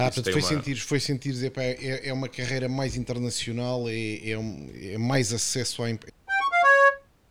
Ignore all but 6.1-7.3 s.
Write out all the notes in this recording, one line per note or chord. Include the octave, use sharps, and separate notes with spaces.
G5
C#6
F5
C#5